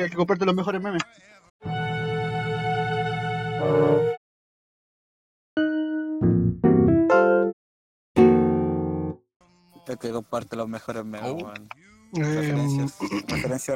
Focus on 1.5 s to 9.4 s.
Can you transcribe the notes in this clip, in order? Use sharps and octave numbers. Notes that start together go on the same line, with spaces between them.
A#2 D#3 E3 A4 F#5
F#2 D3 A#4
D#4 F#6
A1 F2 A#2
E2 G2 C3 A#3 F#4
E4
G3 F4 A4 C5 F6
F2 D#3 A#3 F#4